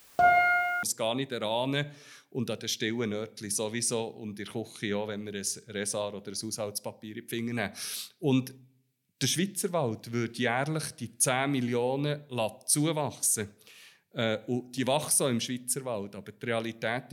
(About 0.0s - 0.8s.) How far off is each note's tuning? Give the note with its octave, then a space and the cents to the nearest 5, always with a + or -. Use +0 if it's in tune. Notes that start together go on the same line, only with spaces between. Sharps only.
F5 +30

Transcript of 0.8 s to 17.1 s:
es gar nicht erahnen. Und an den stillen Nördli sowieso und in der Küche auch, wenn wir ein Resar oder ein Haushaltspapier in die Finger nehmen. Und der Schweizer Wald würde jährlich die 10 Millionen zuwachsen und die wachsen im Schweizer Wald. Aber die Realität